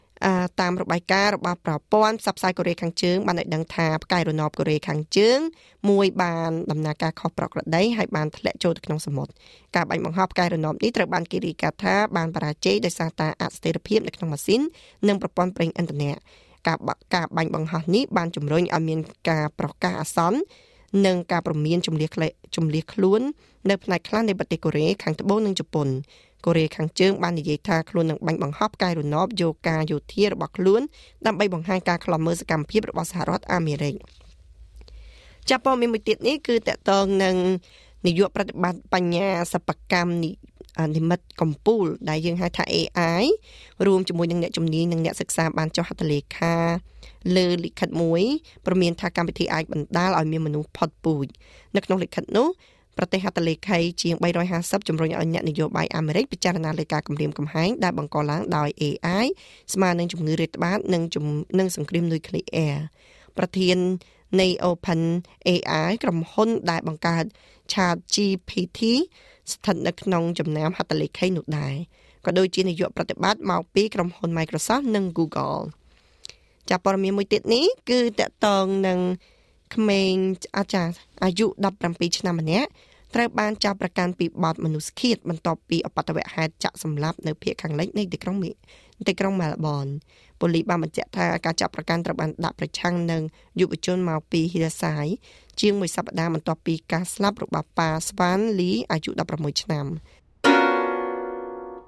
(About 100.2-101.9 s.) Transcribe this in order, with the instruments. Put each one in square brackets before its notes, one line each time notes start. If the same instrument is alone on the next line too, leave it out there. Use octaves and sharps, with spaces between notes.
[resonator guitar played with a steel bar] B3 C#4 D4 F4 F#4 A#4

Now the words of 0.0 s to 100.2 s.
តាមរបាយការណ៍របស់ប្រព័ន្ធផ្សព្វផ្សាយកូរ៉េខាងជើងបានឲ្យដឹងថាផ្កាយរណបកូរ៉េខាងជើងមួយបានដំណើរការខុសប្រក្រតីហើយបានធ្លាក់ចូលទៅក្នុងសមុទ្រការបាញ់បង្ហោះផ្កាយរណបនេះត្រូវបានគេរាយការណ៍ថាបានបរាជ័យដោយសារតែអស្ថិរភាពនៅក្នុងម៉ាស៊ីននិងប្រព័ន្ធប្រេងឥន្ធនៈការការបាញ់បង្ហោះនេះបានជំរុញឲ្យមានការប្រកាសអាសន្ននិងការប្រមានជំនះជំនះខ្លួននៅផ្នែកខ្លះនៃប្រទេសកូរ៉េខាងត្បូងនិងជប៉ុនកូរ៉េខាងជើងបាននិយាយថាខ្លួននឹងបាញ់បង្ហោះផ្កាយរណបយកការយោធារបស់ខ្លួនដើម្បីបង្ហាញការខ្លំមើលសកម្មភាពរបស់សហរដ្ឋអាមេរិកចាប់ព័ត៌មានមួយទៀតនេះគឺតកតងនឹងនាយកប្រតិបត្តិបញ្ញាសិប្បកម្ម និមិត្តកម្ពុជាដែលយើងហៅថា AI រួមជាមួយនឹងអ្នកជំនាញនិងអ្នកសិក្សាបានចុះហត្ថលេខាលើលិខិតមួយព្រមានថាកម្មវិធីអាចបណ្ដាលឲ្យមានមនុស្សផុតពូជនៅក្នុងលិខិតនោះប្រទេសហត្ថលេខីជាង 350ជំរុញឲ្យអ្នកនយោបាយអាមេរិកពិចារណាលើការគម្រាមកំហែងដែលបង្កឡើងដោយ AI ស្មើនឹងជំងឺរាតត្បាតនិងនិងសង្គ្រាមនុយក្លេអ៊ែរប្រធាន នៃ Open AI ក្រុមហ៊ុនដែលបង្កើត Chat GPT ស្ថិតនៅក្នុងចំណាំហត្ថលេខីនោះដែរ ក៏ដូចជានាយកប្រតិបត្តិមកពីក្រុមហ៊ុន Microsoft និង Google ចាប់ព័ត៌មានមួយទៀតនេះគឺតកតងនឹងក្មេងអាចារ្យអាយុ 17ឆ្នាំម្នាក់ ត្រូវបានចាប់ប្រកាន់ពីបទមនុស្សឃាតបន្ទាប់ពីអបតវហេតុចាក់សម្លាប់នៅភូមិខាងលិចនៃទីក្រុងមីទីក្រុងមែលប៊នប៉ូលីសបានបញ្ជាក់ថាការចាប់ប្រកាន់ត្រូវបានដាក់ប្រឆាំងនឹងយុវជនមកពីហ៊ីរ៉ាសាយ ជាងមួយសប្តាហ៍បន្ទាប់ពីការស្លាប់របស់ប៉ាស្វានលីអាយុ16ឆ្នាំ